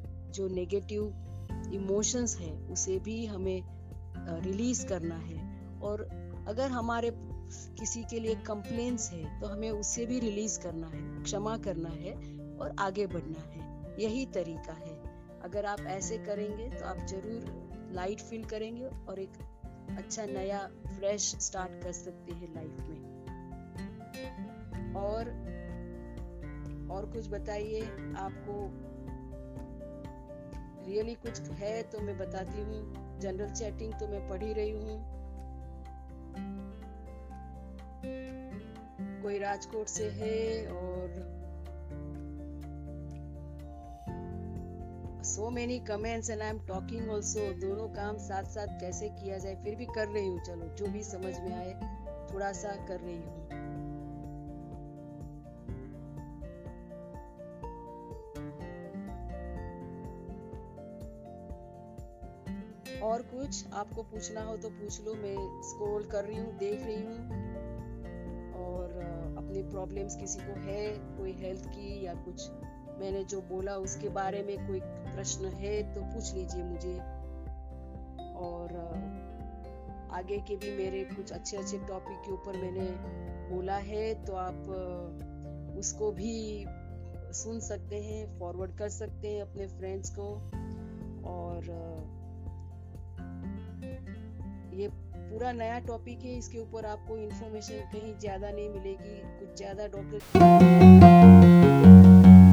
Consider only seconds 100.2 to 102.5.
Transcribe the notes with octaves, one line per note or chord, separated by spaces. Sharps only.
F#4
F3 F4
F3 F#4
F#2 F#4
F3 F4
F#2
F3
C#3
F#2
F#2
F#2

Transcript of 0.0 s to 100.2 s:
जो नेगेटिव इमोशंस है, उसे भी हमें रिलीज़ करना है। और अगर हमारे किसी के लिए कंप्लेन्स है तो हमें उससे भी रिलीज़ करना है, क्षमा करना है और आगे बढ़ना है। यही तरीका है। अगर आप ऐसे करेंगे तो आप ज़रूर लाइट फील करेंगे और एक अच्छा नया फ्रेश स्टार्ट कर सकते हैं लाइफ में। और और कुछ बताइए, आपको रियली कुछ है तो मैं बताती हूँ। जनरल चैटिंग तो मैं पढ़ ही रही हूँ। कोई राजकोट से है और so many comments and I am talking also दोनों काम साथ साथ कैसे किया जाए, फिर भी कर रही हूँ। चलो, जो भी समझ में आए, थोड़ा सा कर रही हूँ। और कुछ आपको पूछना हो तो पूछ लो, मैं स्क्रॉल कर रही हूँ, देख रही हूँ। और अपनी प्रॉब्लम्स किसी को है, कोई हेल्थ की या कुछ? मैंने जो बोला उसके बारे में कोई प्रश्न है तो पूछ लीजिए मुझे। और आगे के भी मेरे कुछ अच्छे अच्छे टॉपिक के ऊपर मैंने बोला है तो आप उसको भी सुन सकते हैं फॉरवर्ड कर सकते हैं अपने फ्रेंड्स को। और पूरा नया टॉपिक है इसके ऊपर आपको इंफॉर्मेशन कहीं ज़्यादा नहीं मिलेगी कुछ ज़्यादा डॉक्टर